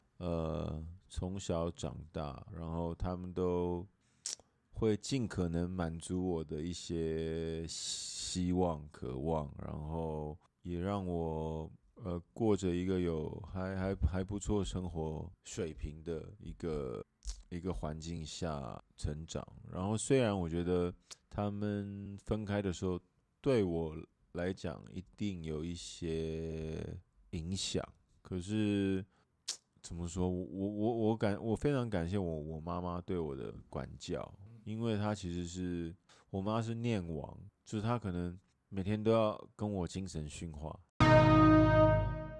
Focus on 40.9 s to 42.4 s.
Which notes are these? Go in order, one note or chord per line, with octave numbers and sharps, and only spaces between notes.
G#1 B2 D#4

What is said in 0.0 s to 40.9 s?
呃，从小长大，然后他们都会尽可能满足我的一些希望、渴望，然后也让我呃过着一个有还还还不错生活水平的一个一个环境下成长。然后虽然我觉得他们分开的时候对我来讲一定有一些影响，可是怎么说？我我我我感我非常感谢我我妈妈对我的管教，因为她其实是我妈是念王，就是她可能每天都要跟我精神训话。